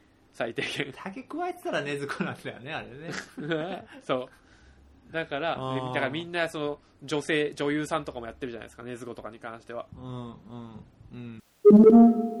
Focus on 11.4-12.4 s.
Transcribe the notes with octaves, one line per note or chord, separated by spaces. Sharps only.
G#4
G#3
A3
A4
A#3